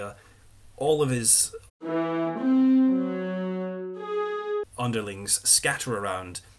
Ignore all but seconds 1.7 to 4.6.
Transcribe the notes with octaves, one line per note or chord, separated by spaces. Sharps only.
E3
C4
F#3
G#4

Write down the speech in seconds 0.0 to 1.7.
Yeah. All of his